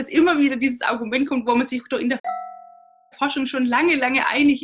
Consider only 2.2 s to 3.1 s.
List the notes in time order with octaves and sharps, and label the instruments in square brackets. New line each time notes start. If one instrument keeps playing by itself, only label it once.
[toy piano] F5 F#5 E6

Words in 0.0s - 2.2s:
dass immer wieder dieses Argument kommt, wo man sich doch in der